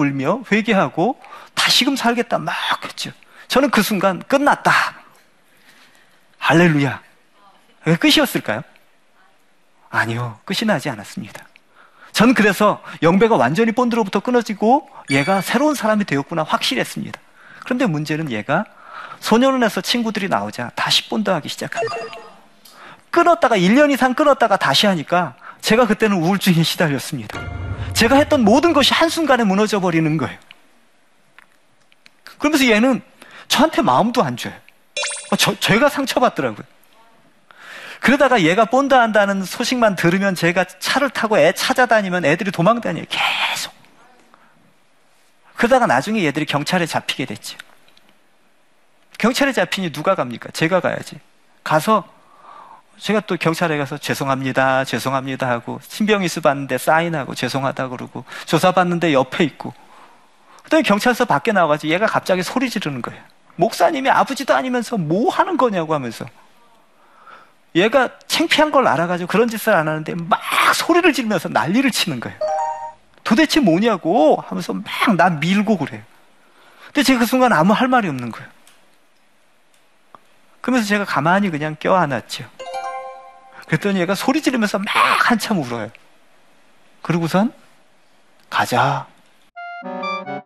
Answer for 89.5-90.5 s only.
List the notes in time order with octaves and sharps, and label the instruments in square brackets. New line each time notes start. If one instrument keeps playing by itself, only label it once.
[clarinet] F5
[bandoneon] F#3 G3 [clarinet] B3
[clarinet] D6
[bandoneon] C#3 G3 [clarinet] F#5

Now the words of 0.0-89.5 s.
울며 회개하고 다시금 살겠다 막 했죠. 저는 그 순간 끝났다. 할렐루야. 끝이었을까요? 아니요. 끝이 나지 않았습니다. 전 그래서 영배가 완전히 본드로부터 끊어지고 얘가 새로운 사람이 되었구나 확실했습니다. 그런데 문제는 얘가 소년원에서 친구들이 나오자 다시 본드 하기 시작한 거예요. 끊었다가 1년 이상 끊었다가 다시 하니까 제가 그때는 우울증에 시달렸습니다. 제가 했던 모든 것이 한순간에 무너져 버리는 거예요. 그러면서 얘는 저한테 마음도 안 줘요. 어, 저, 제가 상처받더라고요. 그러다가 얘가 본다 한다는 소식만 들으면 제가 차를 타고 애 찾아다니면 애들이 도망다녀요. 계속. 그러다가 나중에 얘들이 경찰에 잡히게 됐죠. 경찰에 잡히니 누가 갑니까? 제가 가야지. 가서 제가 또 경찰에 가서 죄송합니다, 죄송합니다 하고 신병이수 받는데 사인하고 죄송하다 그러고 조사 받는데 옆에 있고 그다음에 경찰서 밖에 나와가지고 얘가 갑자기 소리 지르는 거예요. 목사님이 아버지도 아니면서 뭐 하는 거냐고 하면서 얘가 창피한 걸 알아가지고 그런 짓을 안 하는데 막 소리를 지르면서 난리를 치는 거예요. 도대체 뭐냐고 하면서 막나 밀고 그래요. 근데 제가 그 순간 아무 할 말이 없는 거예요. 그러면서 제가 가만히 그냥 껴안았죠. 그랬더니 얘가 소리 지르면서 막 한참 울어요. 그러고선 가자.